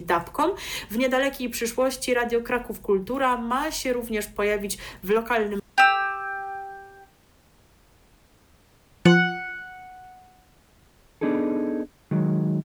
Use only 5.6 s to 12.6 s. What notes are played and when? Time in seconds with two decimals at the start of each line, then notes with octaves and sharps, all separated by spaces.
5.78 G4 E6
9.05 F3 F#5
11.21 B3 D4 D#4 G#4 A4
12.11 D#3 F#3 G#3